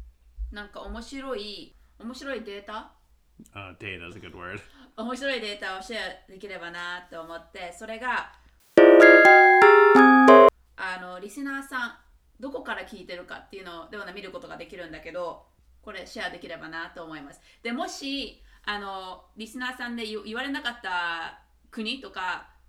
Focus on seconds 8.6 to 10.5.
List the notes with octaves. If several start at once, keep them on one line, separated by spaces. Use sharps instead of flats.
E4 F4 G#4 C5 D5 D#5
D#5 F6 G#6 C7
F#4 G5 G#6 C7
G4 G#4 A#5 E6 F6 A6
C4 G#5 D#6 G#6
G#4 A#4 C5 C#5 E5 C6